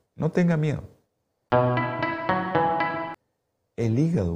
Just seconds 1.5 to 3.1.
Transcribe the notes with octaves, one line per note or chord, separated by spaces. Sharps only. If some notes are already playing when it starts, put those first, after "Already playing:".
B2
E4
E4
F#3
E3
E4